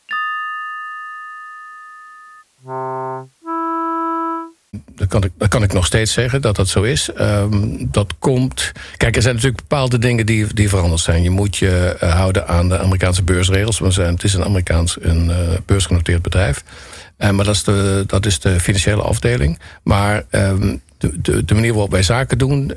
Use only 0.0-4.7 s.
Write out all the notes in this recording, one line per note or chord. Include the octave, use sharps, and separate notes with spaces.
D#6 A6 F7
C3
E4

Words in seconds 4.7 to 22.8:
dat, kan ik, dat kan ik nog steeds zeggen dat dat zo is. Ehm, dat komt. Kijk, er zijn natuurlijk bepaalde dingen die, die veranderd zijn. Je moet je eh, houden aan de Amerikaanse beursregels. Zijn, het is een Amerikaans een, beursgenoteerd bedrijf. Maar dat is, de, dat is de financiële afdeling. Maar ehm, de, de, de manier waarop wij zaken doen.